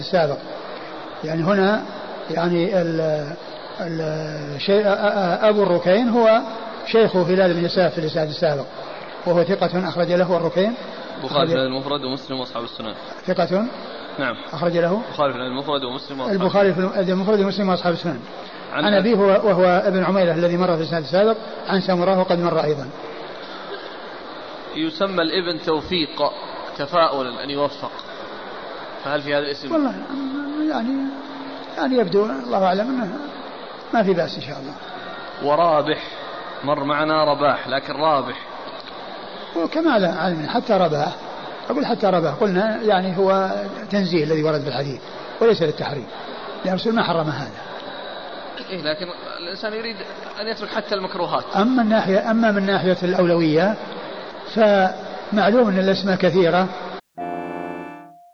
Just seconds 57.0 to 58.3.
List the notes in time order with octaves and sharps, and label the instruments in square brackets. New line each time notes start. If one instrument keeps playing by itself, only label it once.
[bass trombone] F2 [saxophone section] E3 F#3 D4 [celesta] F5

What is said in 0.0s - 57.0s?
السابق. يعني هنا يعني أبو الركين هو شيخ هلال بن يساف في الإسناد السابق. وهو ثقة أخرج له الركين. البخاري في المفرد ومسلم وأصحاب السنن. ثقة؟ نعم. أخرج له؟ البخاري في المفرد ومسلم وأصحاب البخاري في المفرد ومسلم وأصحاب السنن. عن, عن أبيه وهو ابن عميرة الذي مر في السنة السابق. عن سمرة وقد مر أيضا. يسمى الابن توفيق تفاؤلا أن يوفق. فهل في هذا الاسم؟ والله يعني يعني يبدو الله أعلم أنه ما في بأس إن شاء الله. ورابح مر معنا رباح لكن رابح. وكما لا علم حتى رباح. أقول حتى رباح. قلنا يعني هو تنزيه الذي ورد في الحديث وليس للتحريم. لأن الرسول ما حرم هذا. إيه لكن الإنسان يريد أن يترك حتى المكروهات. أما من ناحية أما من ناحية الأولوية فمعلوم أن الأسماء كثيرة